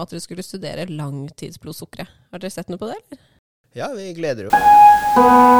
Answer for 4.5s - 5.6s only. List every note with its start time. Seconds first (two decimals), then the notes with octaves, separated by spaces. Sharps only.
4.53 G#5
5.16 B3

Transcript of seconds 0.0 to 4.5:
at dere skulle studere langtidsblodsukkeret. Har dere sett noe på det, eller? Ja, vi gleder